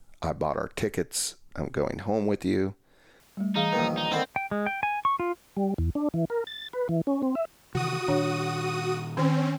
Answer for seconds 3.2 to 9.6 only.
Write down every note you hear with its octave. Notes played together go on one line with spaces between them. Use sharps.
G3 A3
E3 D#4 G#4 F5
A#1 D#3 A#3 B4
D#4
D3 D#3 C4 B5
G5
G#3
G5
G#5
C#6
F4
G3
E2
D4
E3
A#4
A6
B4
E3
C#4
C4
E5
C3 D#3 E3 F#4 D#6 D#7
A#2 D#3 D4 C#5
D#3 C4 C#4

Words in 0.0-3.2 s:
I bought our tickets. I'm going home with you.